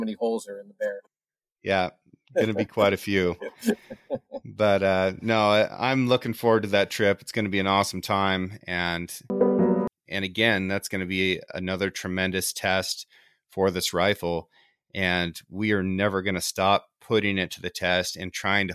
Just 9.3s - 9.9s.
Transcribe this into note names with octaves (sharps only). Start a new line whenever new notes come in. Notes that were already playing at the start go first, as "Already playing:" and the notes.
Already playing: G3 B3
G3 B3
F#3 A#3